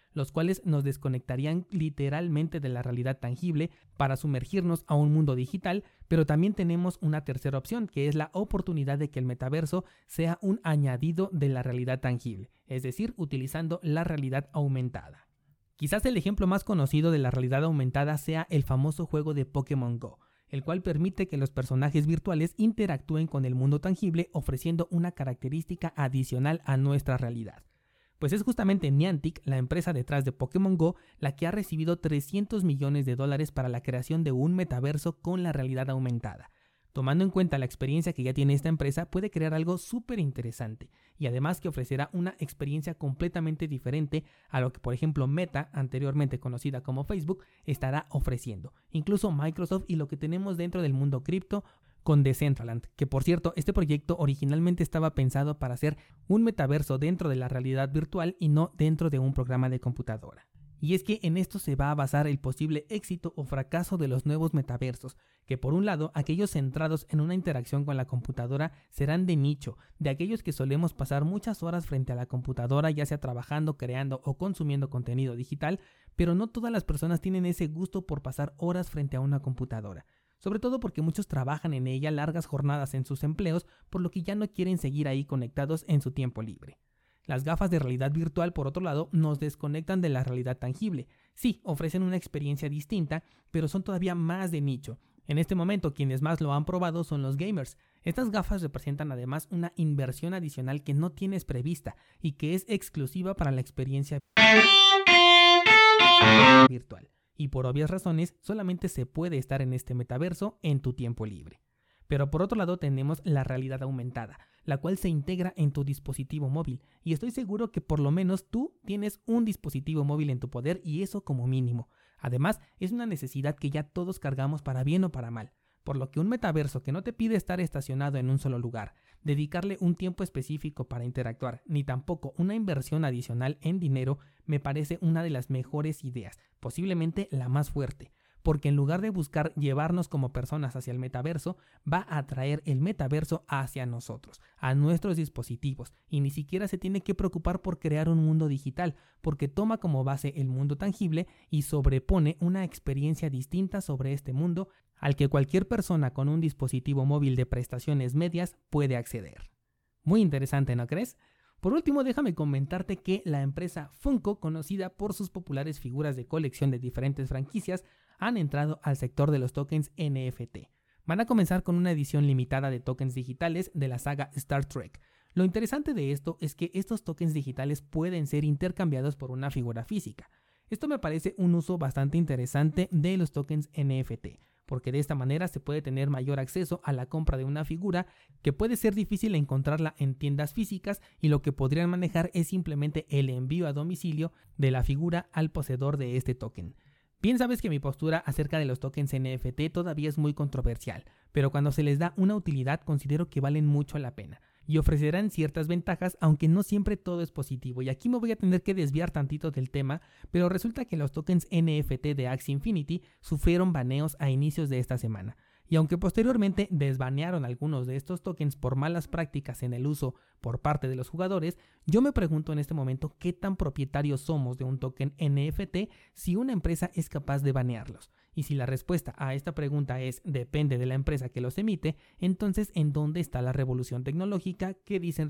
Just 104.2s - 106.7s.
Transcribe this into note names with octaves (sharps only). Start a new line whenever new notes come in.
A3
G4
F4
A4
F4
A2
C3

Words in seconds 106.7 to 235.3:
virtual. Y por obvias razones, solamente se puede estar en este metaverso en tu tiempo libre. Pero por otro lado tenemos la realidad aumentada, la cual se integra en tu dispositivo móvil. Y estoy seguro que por lo menos tú tienes un dispositivo móvil en tu poder y eso como mínimo. Además, es una necesidad que ya todos cargamos para bien o para mal. Por lo que un metaverso que no te pide estar estacionado en un solo lugar, dedicarle un tiempo específico para interactuar, ni tampoco una inversión adicional en dinero, me parece una de las mejores ideas, posiblemente la más fuerte porque en lugar de buscar llevarnos como personas hacia el metaverso, va a traer el metaverso hacia nosotros, a nuestros dispositivos, y ni siquiera se tiene que preocupar por crear un mundo digital, porque toma como base el mundo tangible y sobrepone una experiencia distinta sobre este mundo al que cualquier persona con un dispositivo móvil de prestaciones medias puede acceder. Muy interesante, ¿no crees? Por último, déjame comentarte que la empresa Funko, conocida por sus populares figuras de colección de diferentes franquicias, han entrado al sector de los tokens NFT. Van a comenzar con una edición limitada de tokens digitales de la saga Star Trek. Lo interesante de esto es que estos tokens digitales pueden ser intercambiados por una figura física. Esto me parece un uso bastante interesante de los tokens NFT, porque de esta manera se puede tener mayor acceso a la compra de una figura que puede ser difícil encontrarla en tiendas físicas y lo que podrían manejar es simplemente el envío a domicilio de la figura al poseedor de este token. Bien sabes que mi postura acerca de los tokens NFT todavía es muy controversial, pero cuando se les da una utilidad considero que valen mucho la pena y ofrecerán ciertas ventajas, aunque no siempre todo es positivo. Y aquí me voy a tener que desviar tantito del tema, pero resulta que los tokens NFT de Axie Infinity sufrieron baneos a inicios de esta semana. Y aunque posteriormente desbanearon algunos de estos tokens por malas prácticas en el uso por parte de los jugadores, yo me pregunto en este momento qué tan propietarios somos de un token NFT si una empresa es capaz de banearlos. Y si la respuesta a esta pregunta es depende de la empresa que los emite, entonces ¿en dónde está la revolución tecnológica que dicen